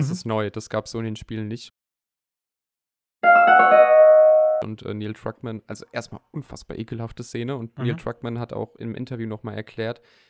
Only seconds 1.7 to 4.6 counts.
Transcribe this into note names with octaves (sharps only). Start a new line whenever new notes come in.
F5
E6
F#5
C#5
D#5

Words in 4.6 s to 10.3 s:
Und äh, Neil Druckmann, also erstmal unfassbar ekelhafte Szene. Und Mhm. Neil Druckmann hat auch im Interview nochmal erklärt,